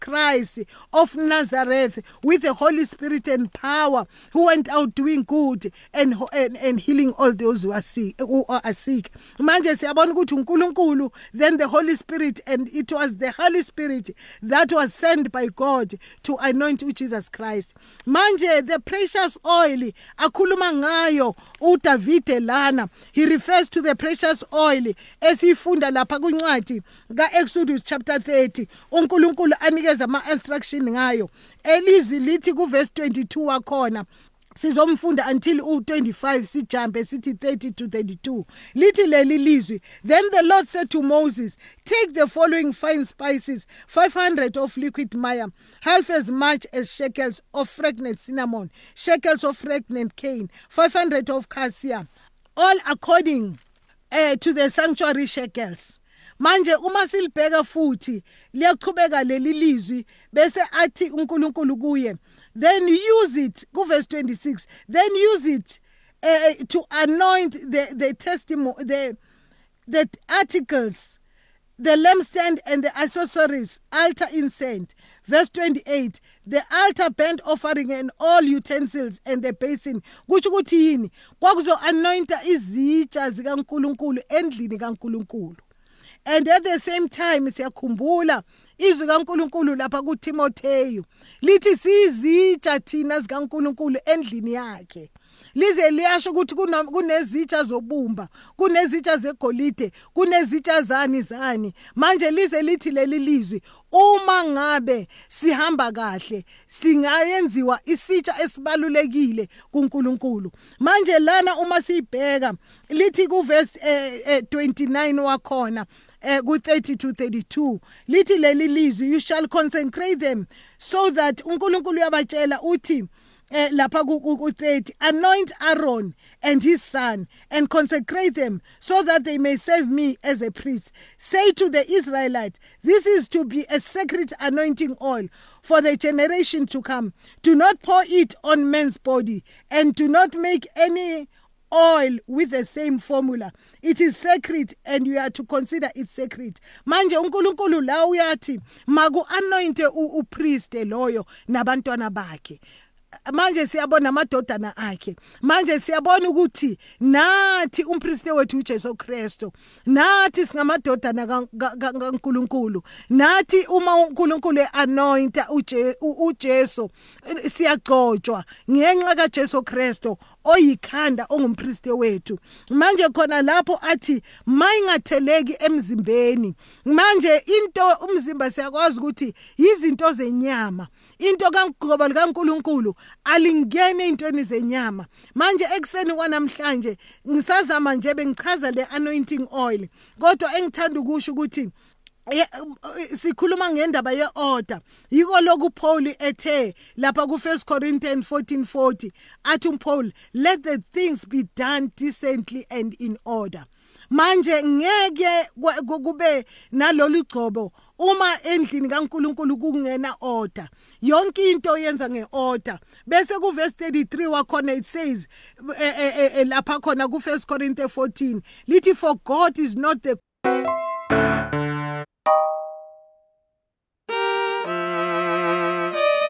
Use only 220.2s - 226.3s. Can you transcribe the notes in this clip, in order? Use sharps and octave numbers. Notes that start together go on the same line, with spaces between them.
C4 F#4 B4 F#5
E5 C6
D2 A2 C#4 A4 E5 F#6
D3
D#5 G5 A#5 B5 C#6 D#6
G4 A#4
F3 E5
D5 D#5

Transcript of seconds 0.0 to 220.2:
Christ of Nazareth with the Holy Spirit and power who went out doing good and and, and healing all those who are sick who are sick manje siyabona ukuthi uNkulunkulu then the Holy Spirit and it was the Holy Spirit that was sent by God to anoint Jesus Christ. Manje the precious oil akhuluma ngayo uDavide lana he refers to the precious oil esifunda lapha kuncwadi kaExodus chapter 30 uNkulunkulu anikeza ama instruction ngayo. Elizi lithi ku verse 22 wakhona sizomfunda until u25 sijampe sithi 30 to 32 lithi leli lizwi then the lord said to moses take the following fine spices 500 of liquid myrrh half as much as shekels of fragrant cinnamon shekels of fragrant cane 500 of cassia all according uh, to the sanctuary shekels manje uma silibheka futhi liyaqhubeka leli lizwi bese athi uNkulunkulu kuye then use it ku verse 26 then use it uh, to anoint the the testimony the the articles the lampstand and the accessories, altar incense. Verse 28, the altar burnt offering and all utensils and the basin. Kutsho ukuthi yini? Kwakuzo anointa izitsha zikaNkuluNkulu endlini kaNkuluNkulu. And at the same time siyakhumbula izwi kaNkuluNkulu lapha kuTimotheyu lithi sizitsha thina zikaNkuluNkulu endlini yakhe. Lize liyasho ukuthi kunezitsha zobumba kunezitsha zegolide kunezitsha zani zani. Manje lize lithi leli lizwi uma ngabe sihamba kahle singayenziwa isitsha esibalulekile kuNkulunkulu. Manje lana uma sibheka lithi kuverse eh, eh, 29 wakhona eh ku30 to 32 lithi leli lizwi you shall consecrate them so that uNkulunkulu uyabatshela uthi eh lapha ku30 anoint Aaron and his son and consecrate them so that they may serve me as a priest. Say to the Israelites this is to be a sacred anointing oil for the generation to come. Do not pour it on man's body and do not make any oil with the same formula. It is sacred and you are to consider it sacred. Manje uNkulunkulu la uyathi maku anointe upriest loyo nabantwana bakhe. Manje siyabona amadodana akhe. Manje siyabona ukuthi nathi umpristi wethu uJesu Kristu nathi singamadodana kaNkuluNkulu nathi uma uNkulunkulu anointa uJesu siyagcotshwa ngenxa kaJesu Kristu oyikhanda ongumpristi wethu. Manje khona lapho athi mayingatheleki emzimbeni manje into umzimba siyakwazi ukuthi izinto zenyama into kaNgoba likaNkuluNkulu alingene intweni zenyama. Manje ekseni kwanamhlanje ngisazama nje bengichaza le anointing oil kodwa engithanda ukusho ukuthi sikhuluma ngendaba yeorder yiko lokhu Paul ethe lapha ku 1 Corinthians 14:40 athi uPaul let the things be done decently and in order. Manje ngeke kube nalolu gcobo. Uma endlini kaNkuluNkulu kungena order yonke into yenza ngeorder. Bese ku verse 33 wakhona it says eh, eh, eh, lapha khona ku 1 Corinthians 14 lithi for God is not the